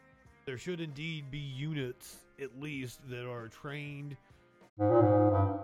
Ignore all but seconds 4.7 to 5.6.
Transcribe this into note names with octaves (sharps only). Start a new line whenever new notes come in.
G#2
A#2
G#2
G2